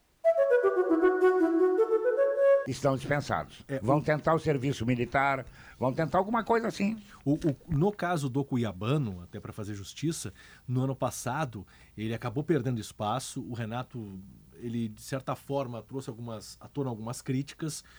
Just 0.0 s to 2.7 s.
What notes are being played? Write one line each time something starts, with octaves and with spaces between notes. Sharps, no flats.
E5
C#5
B4
G4
F#4
E4
F#4
F#4
E4
F#4
A4
A4
B4
C#5
C#5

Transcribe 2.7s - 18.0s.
estão dispensados. É, vão o... tentar o serviço militar, vão tentar alguma coisa assim. O, o no caso do Cuiabano, até para fazer justiça, no ano passado ele acabou perdendo espaço. O Renato, ele de certa forma trouxe algumas à tona algumas críticas